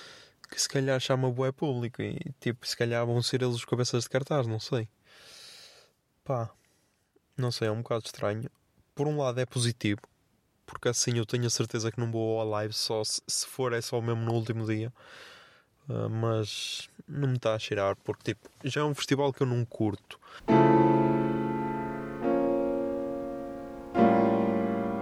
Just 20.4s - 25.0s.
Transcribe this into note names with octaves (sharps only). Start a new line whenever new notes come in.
C#3 F3 A3 E4 A4
F3 A#3 C#4
A2 G3 A#3 C#4 F4